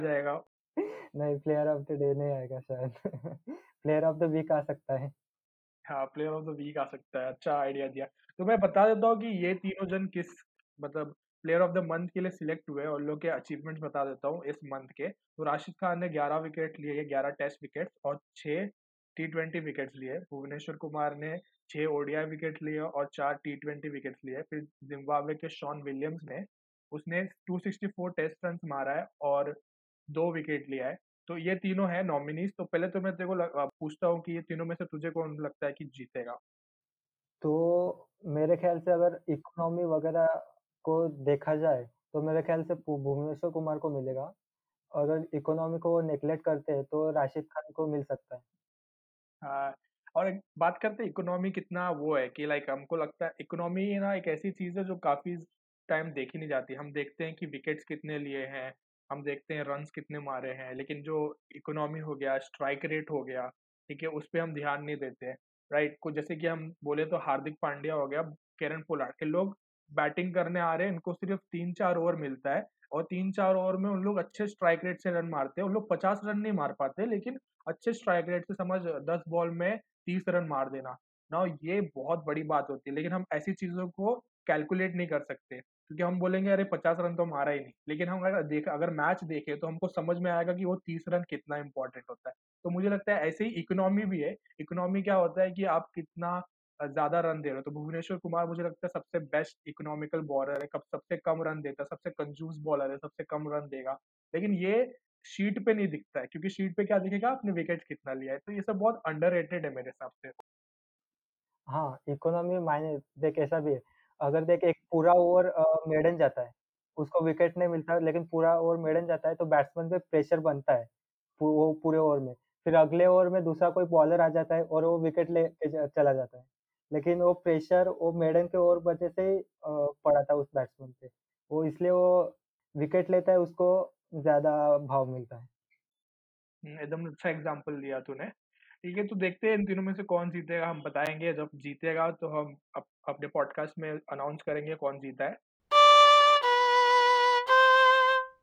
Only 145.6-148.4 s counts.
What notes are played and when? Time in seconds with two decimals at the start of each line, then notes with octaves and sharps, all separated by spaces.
145.73 D5
146.44 B4
147.48 C5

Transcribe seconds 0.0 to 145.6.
जाएगा? नहीं, प्लेयर ऑफ़ द डे नहीं आएगा शायद। प्लेयर ऑफ़ द वीक आ सकता है। हाँ, प्लेयर ऑफ़ द वीक आ सकता है, अच्छा आइडिया दिया। तो मैं बता देता हूँ कि ये तीनों जन किस मतलब प्लेयर ऑफ़ द मंथ के लिए सिलेक्ट हुए और लोग के अचीवमेंट्स बता देता हूँ इस मंथ के। तो राशिद खान ने 11 विकेट लिए, 11 टेस्ट विकेट्स और 6 टी-20 विकेट्स लिए। भुवनेश्वर कुमार ने 6 ओडीआई विकेट लिए और 4 टी-20 विकेट्स लिए। फिर ज़िम्बाब्वे के शॉन विलियम्स ने उसने 264 टेस्ट रन मारा है और दो विकेट लिया है। तो ये तीनों है नॉमिनीज़ तो पहले तो मैं तेरे को पूछता हूँ कि ये तीनों में से तुझे कौन लगता है कि जीतेगा? तो मेरे ख्याल से अगर इकोनॉमी वगैरह को देखा जाए, तो मेरे ख्याल से भुवनेश्वर कुमार को मिलेगा। अगर इकोनॉमी को नेगलेक्ट करते हैं, तो राशिद खान को मिल सकता है। हाँ, और बात करते हैं इकोनॉमी कितना वो है कि लाइक हमको लगता है इकोनॉमी ना एक ऐसी चीज़ है जो काफ़ी टाइम देखी नहीं जाती। हम देखते हैं कि विकेट्स कितने लिए हैं, हम देखते हैं रन्स कितने मारे हैं, लेकिन जो इकोनॉमी हो गया, स्ट्राइक रेट हो गया, ठीक है, उस पे हम ध्यान नहीं देते राइट? को जैसे कि हम बोले तो हार्दिक पांड्या हो गया, केरन पोलार्ड, ये लोग बैटिंग करने आ रहे हैं, इनको सिर्फ़ 3-4 ओवर मिलता है और 3-4 ओवर में उन लोग अच्छे स्ट्राइक रेट से रन मारते हैं। उन लोग 50 रन नहीं मार पाते, लेकिन अच्छे स्ट्राइक रेट से समझ 10 बॉल में 30 रन मार देना। ना ये बहुत बड़ी बात होती है, लेकिन हम ऐसी चीज़ों को कैलकुलेट नहीं कर सकते, क्योंकि हम बोलेंगे अरे 50 रन तो मारा ही नहीं। लेकिन हम अगर देख अगर मैच देखें तो हमको समझ में आएगा कि वो 30 रन कितना इम्पोर्टेंट होता है। तो मुझे लगता है ऐसे ही इकोनॉमी भी है, इकोनॉमी क्या होता है कि आप कितना ज़्यादा रन दे रहे हो। तो भुवनेश्वर कुमार मुझे लगता है सबसे बेस्ट इकोनॉमिकल बॉलर है, कब सबसे कम रन देता है, सबसे कंजूस बॉलर है, सबसे कम रन देगा। लेकिन ये शीट पे नहीं दिखता है, क्योंकि शीट पे क्या दिखेगा आपने विकेट कितना लिया है, तो ये सब बहुत अंडररेटेड है मेरे हिसाब से। हाँ, इकोनॉमी मायने देख ऐसा भी है, अगर देख एक पूरा ओवर मेडन जाता है, उसको विकेट नहीं मिलता लेकिन पूरा ओवर मेडन जाता है तो बैट्समैन पे प्रेशर बनता है, वो पूरे ओवर में। फिर अगले ओवर में दूसरा कोई बॉलर आ जाता है और वो विकेट च चला जाता है। लेकिन वो प्रेशर वो मेडन के ओवर वजह से ही अ, पड़ा था उस बैट्समैन पे। वो इसलिए वो विकेट लेता है उसको ज़्यादा भाव मिलता है। एकदम अच्छा एग्ज़ाम्पल दिया तूने। ठीक है, तो देखते हैं इन तीनों में से कौन जीतेगा, हम बताएँगे जब जीतेगा तो हम अप अपने पॉडकास्ट में अनाउंस करेंगे कौन जीता है।